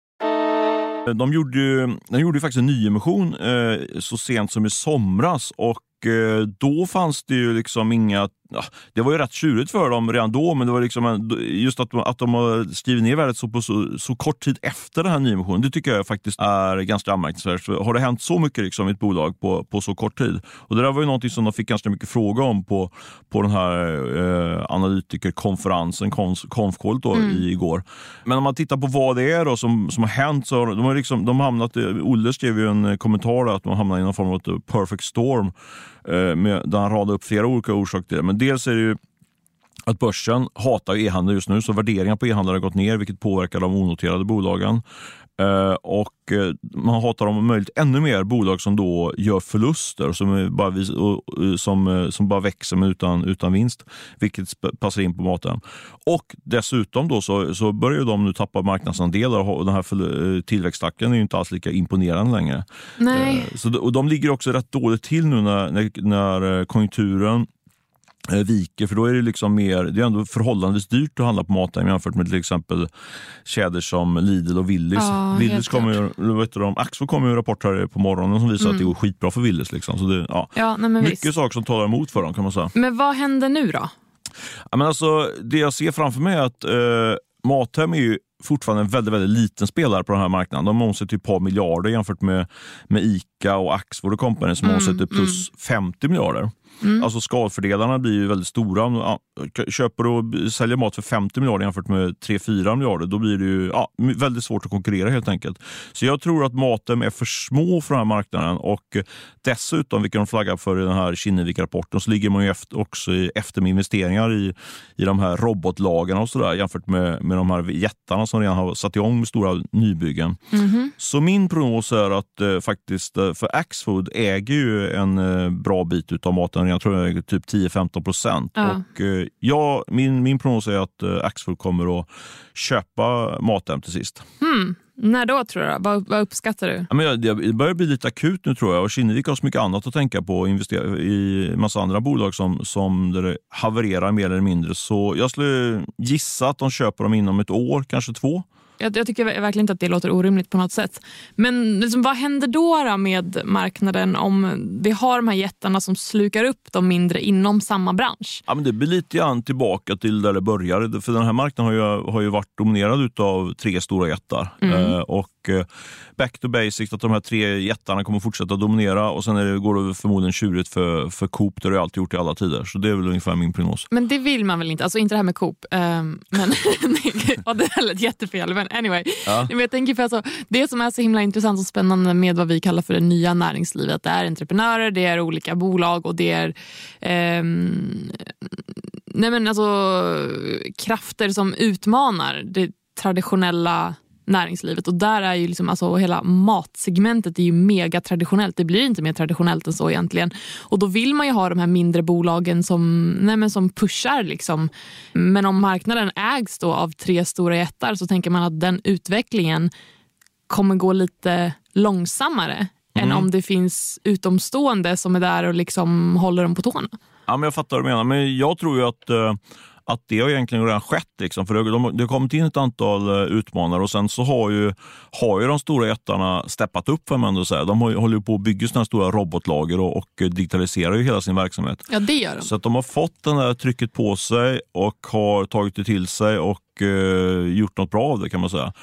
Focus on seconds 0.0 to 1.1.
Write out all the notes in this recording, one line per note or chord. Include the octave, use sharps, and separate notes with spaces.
A3 D#4